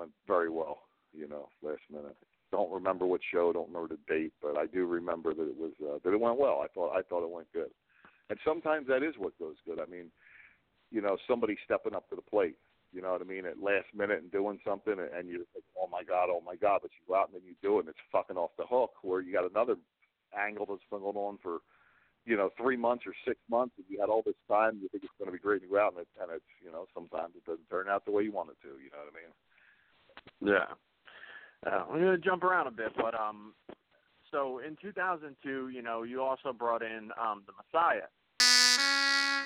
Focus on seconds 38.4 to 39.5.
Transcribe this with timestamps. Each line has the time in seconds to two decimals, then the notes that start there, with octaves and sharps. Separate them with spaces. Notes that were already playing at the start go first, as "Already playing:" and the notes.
Already playing: B3
38.78 C#4